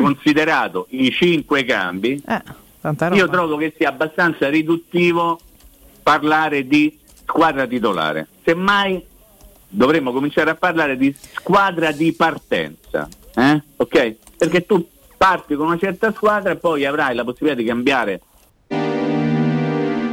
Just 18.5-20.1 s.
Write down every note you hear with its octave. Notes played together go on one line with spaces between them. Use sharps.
D#3 A#3 B3 D4 G4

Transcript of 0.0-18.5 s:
Considerato i 5 cambi, Eh, tanta roba. io trovo che sia abbastanza riduttivo parlare di squadra titolare. Semmai dovremmo cominciare a parlare di squadra di partenza, eh? ok? Perché tu parti con una certa squadra e poi avrai la possibilità di cambiare